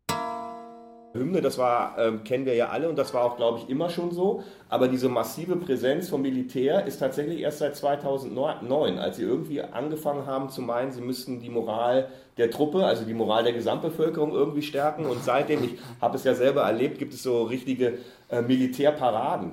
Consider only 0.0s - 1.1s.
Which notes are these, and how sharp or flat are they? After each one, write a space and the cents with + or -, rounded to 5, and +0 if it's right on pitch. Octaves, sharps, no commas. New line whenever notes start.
A#3 +0 E4 +20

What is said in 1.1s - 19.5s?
Hymne, das war, ähm, kennen wir ja alle und das war auch glaube ich immer schon so, aber diese massive Präsenz vom Militär ist tatsächlich erst seit 2009, als sie irgendwie angefangen haben zu meinen, sie müssten die Moral der Truppe, also die Moral der Gesamtbevölkerung irgendwie stärken und seitdem, ich habe es ja selber erlebt, gibt es so richtige äh, Militärparaden